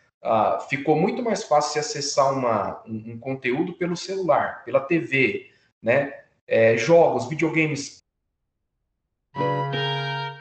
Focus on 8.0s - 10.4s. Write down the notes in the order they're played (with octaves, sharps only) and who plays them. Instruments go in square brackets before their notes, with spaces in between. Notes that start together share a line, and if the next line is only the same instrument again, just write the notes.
[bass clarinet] C#3 [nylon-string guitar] F#3 D4 B4 [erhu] B5
[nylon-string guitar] C4 G#4 [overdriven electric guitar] A#4 [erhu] G6